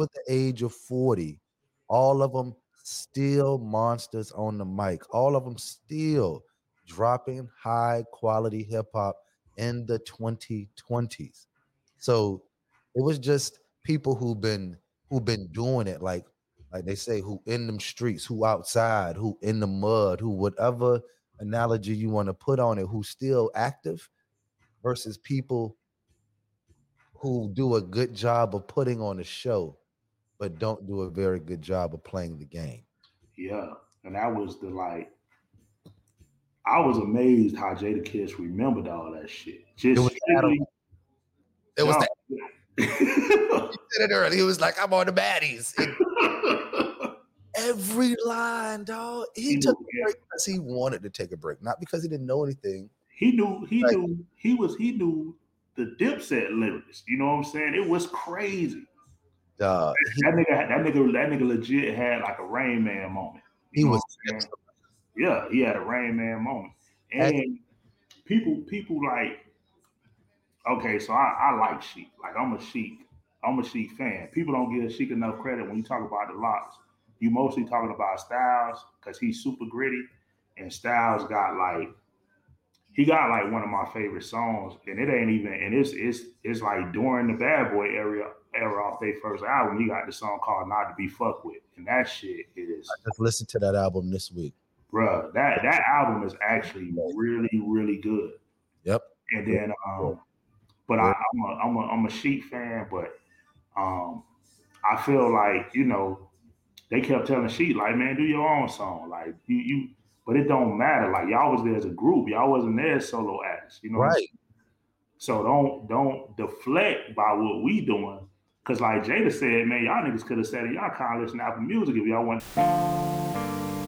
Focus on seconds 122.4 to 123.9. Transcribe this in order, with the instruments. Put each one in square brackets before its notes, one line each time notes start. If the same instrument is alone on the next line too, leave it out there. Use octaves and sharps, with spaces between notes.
[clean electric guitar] D2 D3 F3 [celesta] F5
[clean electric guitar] G2 D3 A#3